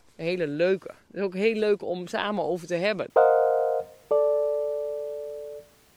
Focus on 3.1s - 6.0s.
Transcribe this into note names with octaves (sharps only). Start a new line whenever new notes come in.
A#4 C5 D#5 F5 F#5
A4 D5